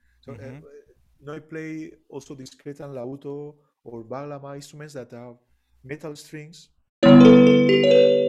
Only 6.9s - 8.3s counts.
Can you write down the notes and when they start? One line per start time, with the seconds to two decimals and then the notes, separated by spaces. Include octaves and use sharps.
7.03 D3 G3 B3 E4 C#5
7.20 B4
7.25 A4
7.47 A4
7.69 G4
7.84 C#5
7.91 B4